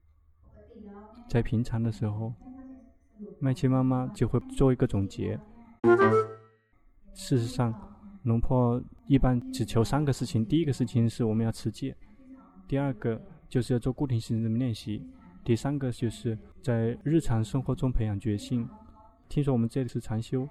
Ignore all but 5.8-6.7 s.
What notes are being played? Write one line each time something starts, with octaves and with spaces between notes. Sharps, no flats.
A#2 F4
A2 G4
A4